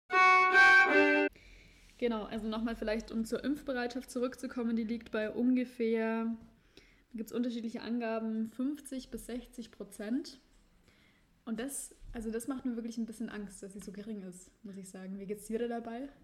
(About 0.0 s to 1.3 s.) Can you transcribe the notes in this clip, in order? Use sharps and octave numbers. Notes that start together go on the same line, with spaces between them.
F#4
F#4 G5
D4 G4